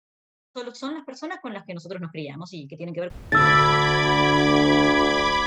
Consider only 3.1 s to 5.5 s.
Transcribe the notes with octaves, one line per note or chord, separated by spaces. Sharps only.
D2 D3 B5 D6 E6 G#6 A6